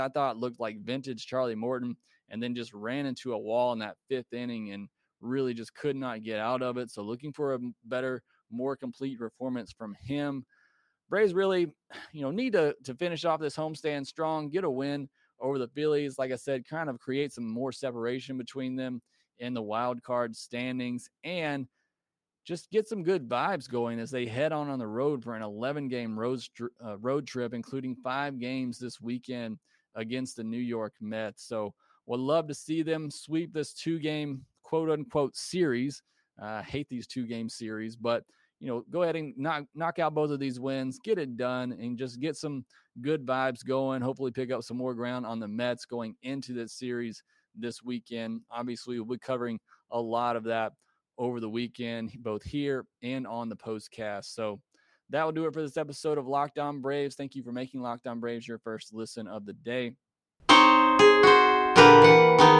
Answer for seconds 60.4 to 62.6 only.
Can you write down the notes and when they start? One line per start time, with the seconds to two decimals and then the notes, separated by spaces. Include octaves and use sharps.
60.49 C4 D#4 C5 C#5 G5
60.99 G#4
61.23 F#4 C5
61.76 A#2 D3 A#3 G4 B4 A#5
62.02 E3 F#5
62.39 D#3 B3 D#4